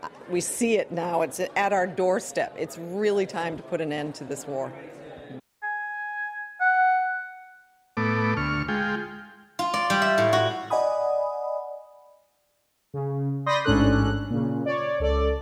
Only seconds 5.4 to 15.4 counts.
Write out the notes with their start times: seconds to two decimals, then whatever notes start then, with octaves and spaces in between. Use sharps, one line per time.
5.63 G#5
6.60 F#5
7.97 A2 A3 B3 D6
8.37 D2 C#6 F6
8.68 G#3 F4 G5
9.59 F4
9.74 D5
9.90 G3
10.02 E5
10.18 A2
10.33 F#4
10.70 D5 D#5 F#5 G#5 B5 D#6
12.94 C#3
13.46 D5 B5 C6 D#6 G6 A#6
13.65 A1 G#2 C#4 D4 A4 F#6
14.30 A#2 C#3
14.66 C#5 D5
15.00 C#2 A4 D5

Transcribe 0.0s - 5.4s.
we see it now. It's at our doorstep. It's really time to put an end to this war.